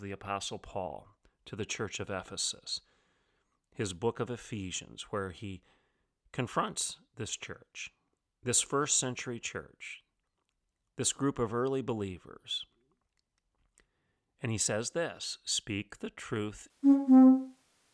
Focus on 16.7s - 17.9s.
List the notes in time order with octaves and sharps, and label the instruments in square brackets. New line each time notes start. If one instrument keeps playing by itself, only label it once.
[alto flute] C#4
C4